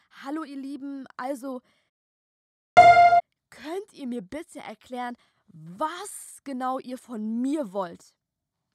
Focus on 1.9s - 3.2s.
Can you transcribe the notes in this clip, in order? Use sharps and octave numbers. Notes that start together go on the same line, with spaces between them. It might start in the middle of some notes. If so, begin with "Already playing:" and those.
F5